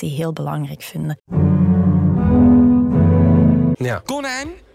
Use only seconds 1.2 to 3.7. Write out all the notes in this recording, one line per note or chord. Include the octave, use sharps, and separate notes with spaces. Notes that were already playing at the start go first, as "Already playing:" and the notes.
F#2 D3 F3 F#3
G1 E2 G#3 B3
F#2 C#3 E3 A3 B3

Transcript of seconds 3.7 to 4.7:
Ja. Konijn,